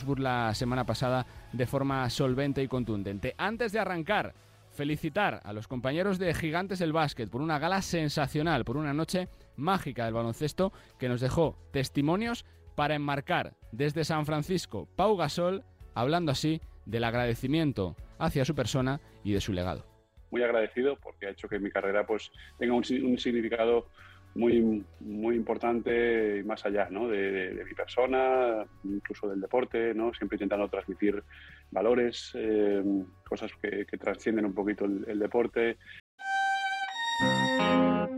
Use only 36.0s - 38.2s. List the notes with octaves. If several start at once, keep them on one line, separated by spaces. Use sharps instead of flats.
G5
A#5 A#6
C2 C4
F2 G#3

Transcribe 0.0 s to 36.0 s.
la semana pasada de forma solvente y contundente. Antes de arrancar, felicitar a los compañeros de Gigantes del Básquet por una gala sensacional, por una noche mágica del baloncesto que nos dejó testimonios para enmarcar desde San Francisco Pau Gasol, hablando así del agradecimiento hacia su persona y de su legado muy agradecido porque ha hecho que mi carrera pues tenga un, significado muy, muy importante más allá ¿no? de, mi persona, incluso del deporte, ¿no? siempre intentando transmitir valores, eh, cosas que, que, trascienden un poquito el, deporte